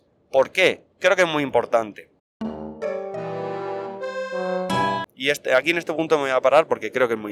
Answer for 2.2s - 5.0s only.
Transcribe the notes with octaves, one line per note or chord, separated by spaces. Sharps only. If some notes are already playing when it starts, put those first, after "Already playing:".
D#2 A3
G3 A4 C#5 D5
A#2 E3 D#5
C5
F#3
G2 B2 G3 E4 G#5